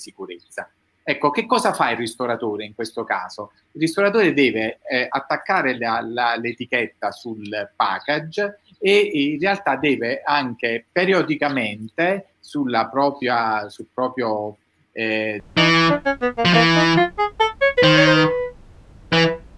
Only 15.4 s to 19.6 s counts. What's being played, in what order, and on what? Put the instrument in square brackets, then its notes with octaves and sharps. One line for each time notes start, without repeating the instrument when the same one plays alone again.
[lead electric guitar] E3 [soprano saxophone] D#4
[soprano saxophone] D4
C#4
B3
A#3
[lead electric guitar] F3
[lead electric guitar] E3 [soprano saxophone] A#3
[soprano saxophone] D#4
F4
G#4
A4
C#5
B4
[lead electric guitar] D#3 [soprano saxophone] C5
[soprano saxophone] C#5
C5
B4
[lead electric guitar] E3 [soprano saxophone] B4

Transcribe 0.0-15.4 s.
sicurezza. Ecco, che cosa fa il ristoratore in questo caso? Il ristoratore deve eh, attaccare la, la, l'etichetta sul package e in realtà deve anche periodicamente propria, sul proprio eh,